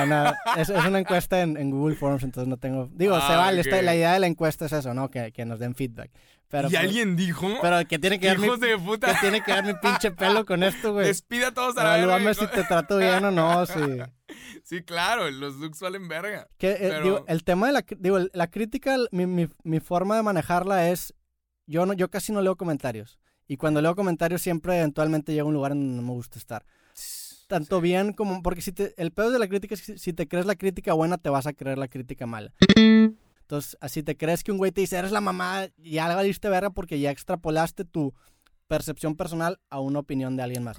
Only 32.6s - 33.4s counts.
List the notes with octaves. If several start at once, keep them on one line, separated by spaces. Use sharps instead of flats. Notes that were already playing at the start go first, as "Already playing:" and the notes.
F#3
G3
A3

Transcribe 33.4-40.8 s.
Entonces, así te crees que un güey te dice, eres la mamá, ya la valiste verga porque ya extrapolaste tu percepción personal a una opinión de alguien más.